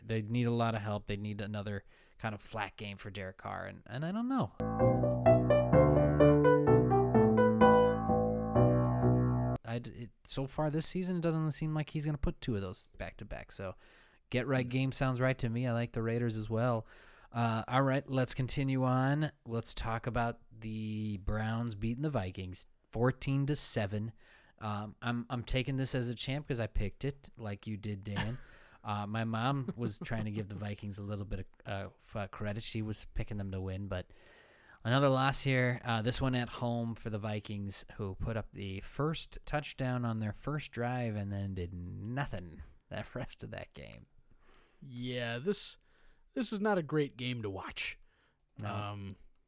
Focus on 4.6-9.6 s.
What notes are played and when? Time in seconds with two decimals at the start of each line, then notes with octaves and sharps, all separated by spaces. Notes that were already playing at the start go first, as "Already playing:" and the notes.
Already playing: A1
4.79 B1 C5
5.03 D5
5.26 B1 E5
5.50 D5
5.73 D2 C5
5.96 D5
6.20 D3 D5
6.44 B4
6.67 B1 A4
6.91 G4
7.14 A2 A4
7.37 B4
7.61 A1 B4
8.09 A1
8.55 B1 D5
9.02 B1